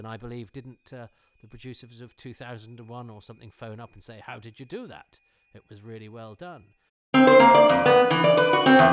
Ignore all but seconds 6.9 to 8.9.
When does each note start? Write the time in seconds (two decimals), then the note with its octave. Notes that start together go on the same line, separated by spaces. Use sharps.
7.14 C4
7.27 C5
7.40 A#3
7.55 D5
7.69 F2
7.86 B3
8.11 E3
8.24 D5
8.37 B4
8.53 F#4
8.66 C4
8.79 E2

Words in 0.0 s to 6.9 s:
And I believe didn't uh, the producers of 2001 or something phone up and say, "How did you do that?" It was really well done.